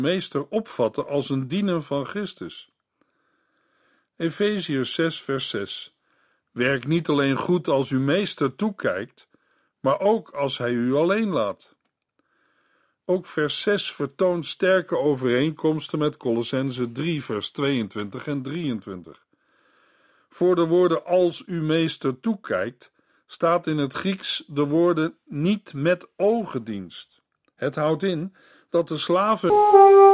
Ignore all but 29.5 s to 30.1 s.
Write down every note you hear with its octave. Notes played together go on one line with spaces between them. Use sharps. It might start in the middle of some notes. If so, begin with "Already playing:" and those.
Already playing: G#4
G4